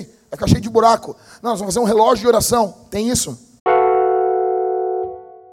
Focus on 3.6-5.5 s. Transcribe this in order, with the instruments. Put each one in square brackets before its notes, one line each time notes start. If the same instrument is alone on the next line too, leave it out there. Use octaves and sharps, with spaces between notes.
[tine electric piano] F#4 A4 B4 F5 F#5